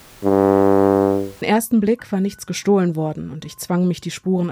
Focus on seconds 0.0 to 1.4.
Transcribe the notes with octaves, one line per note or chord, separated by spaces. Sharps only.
G2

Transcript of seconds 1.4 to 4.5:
ersten Blick war nichts gestohlen worden, und ich zwang mich, die Spuren